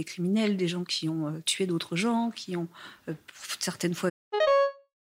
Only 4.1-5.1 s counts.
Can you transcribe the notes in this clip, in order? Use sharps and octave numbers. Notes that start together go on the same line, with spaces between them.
G#4
D#5
C#5